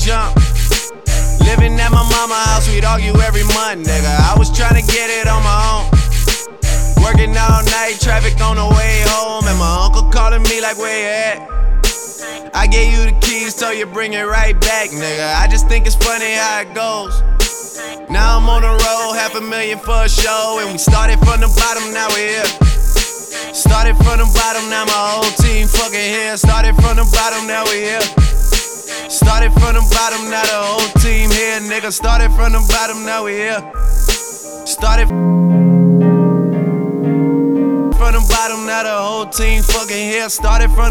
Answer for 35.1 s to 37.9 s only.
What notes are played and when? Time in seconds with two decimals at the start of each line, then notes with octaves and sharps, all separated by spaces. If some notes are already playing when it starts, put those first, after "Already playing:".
Already playing: F3 G#3 C4 D#4
35.50 C#3 G#3 C4
36.00 G3 A#3 D#4
36.52 D#3 G#3 C#4 F4
37.03 D#3 A#3 C#4 F4
37.55 G3 C4 D#4